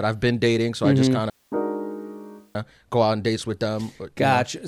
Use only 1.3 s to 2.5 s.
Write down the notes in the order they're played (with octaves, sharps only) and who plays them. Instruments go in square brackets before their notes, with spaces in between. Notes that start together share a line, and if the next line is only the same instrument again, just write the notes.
[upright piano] G#3 D4 D#4 F#4 A#4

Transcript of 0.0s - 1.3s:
i've been dating so i just mm-hmm. kind